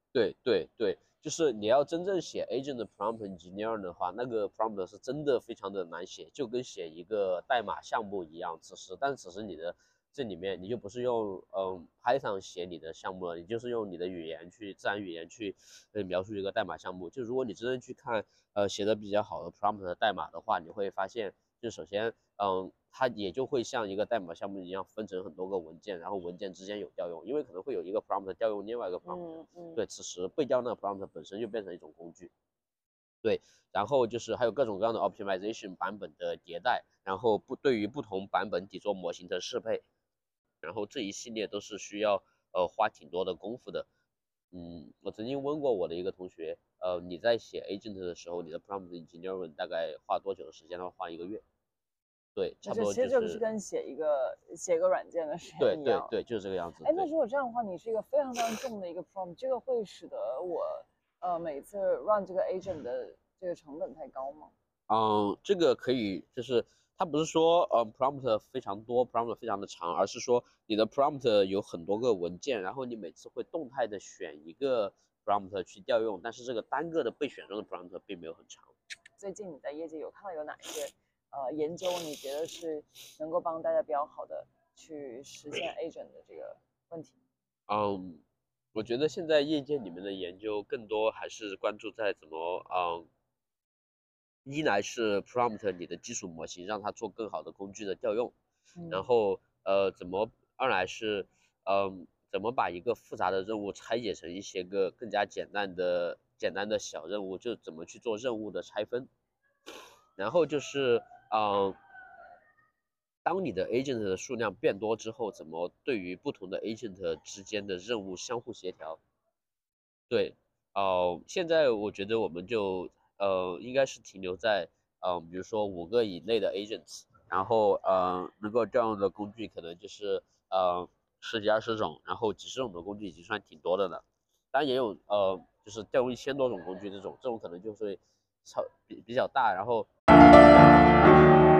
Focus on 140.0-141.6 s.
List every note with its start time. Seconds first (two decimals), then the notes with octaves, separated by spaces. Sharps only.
140.08 D2 D3 F3 A#3 E5
140.20 F5
140.33 D5 E5
140.55 D2 D3 F3 A#3
141.02 D#2 D#3 F#3